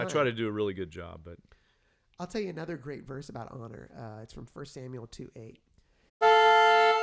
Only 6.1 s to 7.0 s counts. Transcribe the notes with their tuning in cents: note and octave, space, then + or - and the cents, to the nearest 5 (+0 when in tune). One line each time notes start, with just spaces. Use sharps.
A4 +0 F5 -5